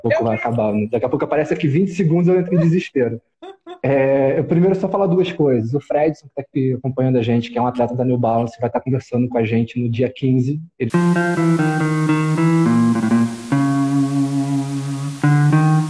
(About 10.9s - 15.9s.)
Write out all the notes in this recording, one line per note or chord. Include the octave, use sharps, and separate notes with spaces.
F3
F3
E3
D#3
D#3
D#3
E3
A#2
A#2
A2
A#2
C#3
D3
D#3